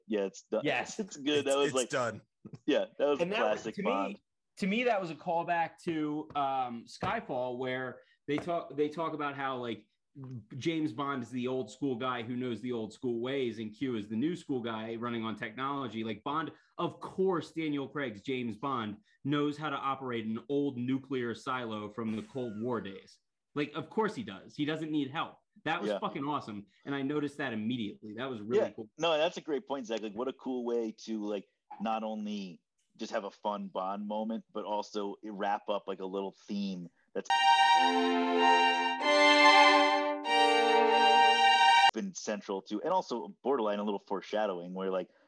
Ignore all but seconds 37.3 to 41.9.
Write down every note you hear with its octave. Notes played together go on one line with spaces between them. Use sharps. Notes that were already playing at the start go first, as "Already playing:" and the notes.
Already playing: G5 A#5
C4 F4 A4
G5 A#5
D4 G4 A5 C6
A#3 D4 A4 G5 A#5
G5 A#5